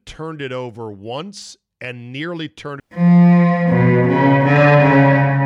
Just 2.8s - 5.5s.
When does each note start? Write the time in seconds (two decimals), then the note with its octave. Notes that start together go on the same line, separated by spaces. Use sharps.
2.94 F3
3.69 B2
4.08 C#3
4.45 D3
4.82 C#3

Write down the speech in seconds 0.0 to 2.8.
turned it over once and nearly turned